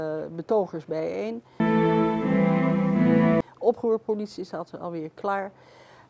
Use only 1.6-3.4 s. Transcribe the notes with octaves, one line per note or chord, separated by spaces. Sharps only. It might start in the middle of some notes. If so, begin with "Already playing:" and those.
Already playing: E3 A3 E4 A4
E3 G3 C4
A2 E3 B3 E4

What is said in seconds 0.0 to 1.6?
betogers bijeen.